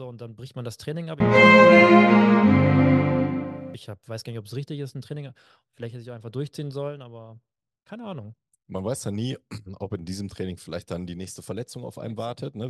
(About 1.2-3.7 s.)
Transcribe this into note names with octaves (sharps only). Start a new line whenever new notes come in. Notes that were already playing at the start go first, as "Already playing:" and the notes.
Already playing: A#2 F3 G#3
C5
A#2 G#3 F4
A#3
G2 D3 F3 C4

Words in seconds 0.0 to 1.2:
So, und dann bricht man das Training ab.